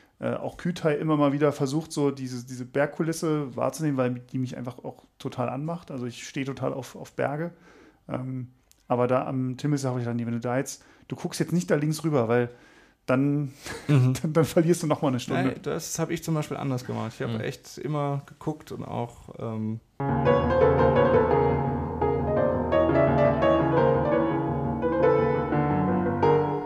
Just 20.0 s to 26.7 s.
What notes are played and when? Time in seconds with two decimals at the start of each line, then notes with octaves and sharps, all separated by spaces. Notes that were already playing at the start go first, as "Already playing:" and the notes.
Already playing: C#3
20.09 D#2
20.25 E1 B4 C#5
20.43 E1
20.50 C5
20.61 C#3 A4 B4
20.78 D#2 A#4 C5
20.96 E1 B4 C#5
21.05 C5
21.13 E1 A4 B4
21.31 C#3 G#4 A#4
21.49 D#2
21.66 E1
21.85 E1
22.01 C#3 G#4 A#4
22.19 D#2
22.27 D#5
22.36 E1 C5 D5
22.54 E1
22.72 E3 C#5 D#5
22.89 C#3
22.95 D5 E5
23.07 D#2
23.18 D5 E5
23.25 D#2
23.42 E3 C#5 D#5
23.60 C#3
23.72 B4
23.77 D#2 A#4 C5
23.95 D#2
24.05 D5
24.12 E3 B4 C#5
24.30 C#3
24.48 D#2
24.65 D#2
24.82 E3 B4
24.92 C5
25.00 C#3 A4 B4
25.18 D#2
25.35 D#2
25.52 D3
25.70 F#2
25.88 G1
26.06 G1
26.22 D3 G#4 A#4